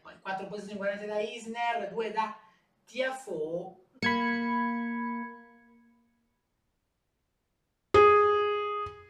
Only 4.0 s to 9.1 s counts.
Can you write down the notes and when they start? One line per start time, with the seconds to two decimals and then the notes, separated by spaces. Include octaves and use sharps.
4.02 A#3 B5 G#6 C#7
7.94 G#4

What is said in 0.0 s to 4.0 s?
poi quattro posizioni guadagnate da Isner, due da Tiafo,